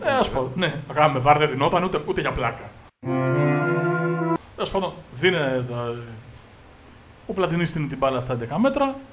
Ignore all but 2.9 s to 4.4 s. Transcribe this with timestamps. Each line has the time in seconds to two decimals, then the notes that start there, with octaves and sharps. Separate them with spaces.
3.04 C3 F4
3.34 D3
3.63 E3
4.21 E4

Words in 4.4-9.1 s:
Τέλο πάντων, δίνει τα... Ο Πλατινί στείνει την μπάλα στα 11 μέτρα,